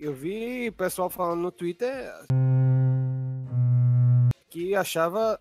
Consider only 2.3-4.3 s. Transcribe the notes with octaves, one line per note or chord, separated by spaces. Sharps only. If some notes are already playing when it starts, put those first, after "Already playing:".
Already playing: C3
B2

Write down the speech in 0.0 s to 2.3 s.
Eu vi pessoal falando no Twitter